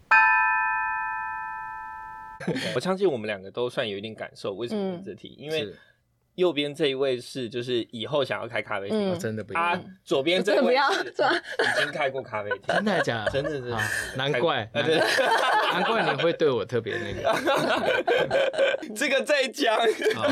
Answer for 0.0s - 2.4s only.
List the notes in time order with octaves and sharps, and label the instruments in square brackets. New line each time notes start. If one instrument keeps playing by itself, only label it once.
[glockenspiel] A5 B5 E6 G6 A6 D#7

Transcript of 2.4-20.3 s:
我相信我们两个都算有一点感受。为什么问这题？因为。右边这一位是，就是以后想要开咖啡厅，真的不啊。左边这位已经开过咖啡厅，真的假的？真的是，难怪，难怪你会对我特别那个。这个再讲，